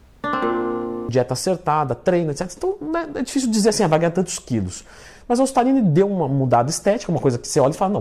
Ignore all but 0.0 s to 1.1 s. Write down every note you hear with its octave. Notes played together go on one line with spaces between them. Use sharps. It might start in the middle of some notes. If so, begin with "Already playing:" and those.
D4
C4
A#2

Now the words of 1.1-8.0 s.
dieta acertada, treino, etc. Então, né, é difícil dizer assim, ah, vai ganhar tantos quilos. Mas a Ostarine deu uma mudada estética, uma coisa que você olha e fala, não,